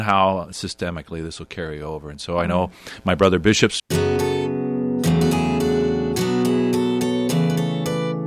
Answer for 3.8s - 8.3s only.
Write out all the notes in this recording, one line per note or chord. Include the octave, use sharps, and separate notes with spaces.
F#2 C#3 F#3 B3 F#4 A4
F#4 A4
E2 C#3 F#3 A3
F#4
E4 G#4
D4 F#4
B2 F#3 B3 D4 F#4
E4 G#4
F#4 A4
A4 C#5
C#3 E3 A3 B4 D5
B4
A4 C#5
B4 D5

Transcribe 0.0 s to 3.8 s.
how systemically this will carry over. And so I know mm-hmm. my brother bishops